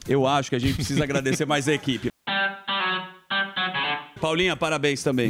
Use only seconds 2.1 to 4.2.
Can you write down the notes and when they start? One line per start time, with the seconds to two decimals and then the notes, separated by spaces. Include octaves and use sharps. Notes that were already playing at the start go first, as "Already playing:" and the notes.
2.28 G3
2.69 G3
2.80 F#3
3.31 G3
3.57 F#3
3.75 C#3
3.83 D3